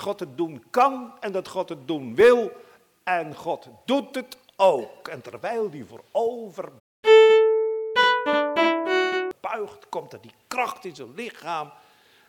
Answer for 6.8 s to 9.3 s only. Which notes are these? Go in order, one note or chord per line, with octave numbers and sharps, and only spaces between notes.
A4
B4
D4
E4
F#4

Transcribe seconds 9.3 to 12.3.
buigt, komt er die kracht in zijn lichaam.